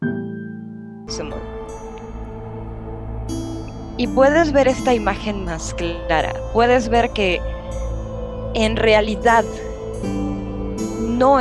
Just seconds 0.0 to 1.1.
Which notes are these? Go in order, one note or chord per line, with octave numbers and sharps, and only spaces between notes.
A2 E3 G3 G6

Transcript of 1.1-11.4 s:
ese modo. Y puedes ver esta imagen más clara, puedes ver que en realidad no